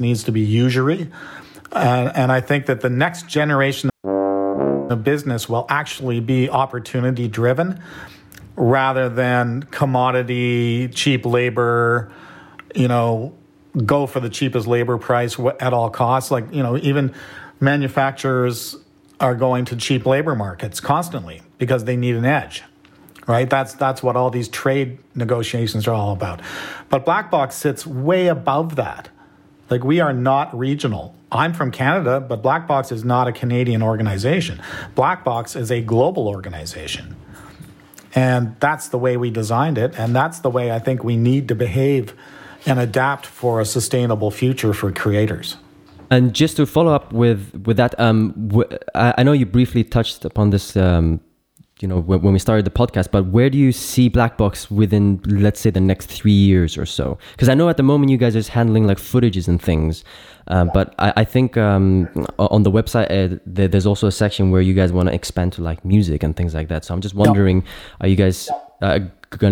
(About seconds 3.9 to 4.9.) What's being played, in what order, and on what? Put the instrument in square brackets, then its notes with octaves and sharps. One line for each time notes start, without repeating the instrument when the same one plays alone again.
[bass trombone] G2
C#2